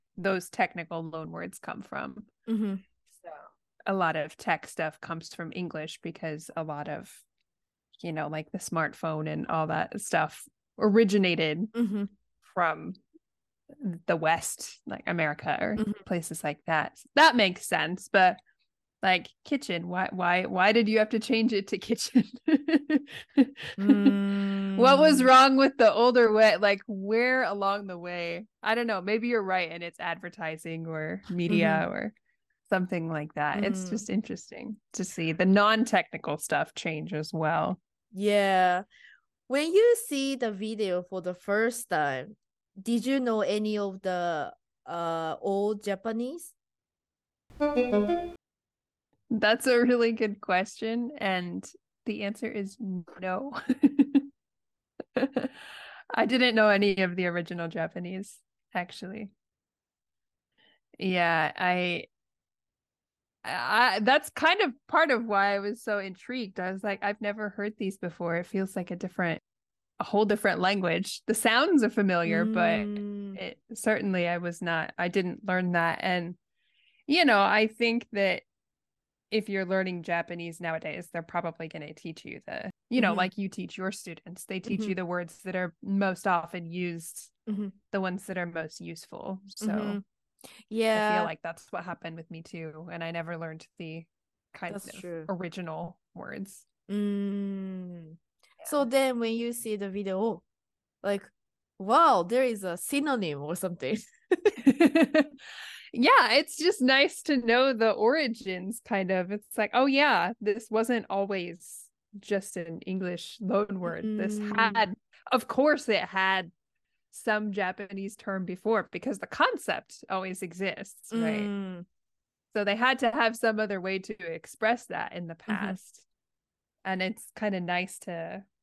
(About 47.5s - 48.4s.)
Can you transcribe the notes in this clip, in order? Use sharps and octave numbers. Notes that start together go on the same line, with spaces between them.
D4
B3
G#3
F4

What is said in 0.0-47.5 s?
those technical loan words come from. Mm-hmm. So a lot of tech stuff comes from English because a lot of, you know, like the smartphone and all that stuff originated mm-hmm. from the West, like America or mm-hmm. places like that. That makes sense, but like kitchen, why why why did you have to change it to kitchen? what was Mm. wrong with the older way? Like where along the way? I don't know. Maybe you're right and it's advertising or media or something like that. It's Mhm. just interesting to see the non-technical stuff change as well. Yeah. When you see the video for the first time, did you know any of the uh old Japanese?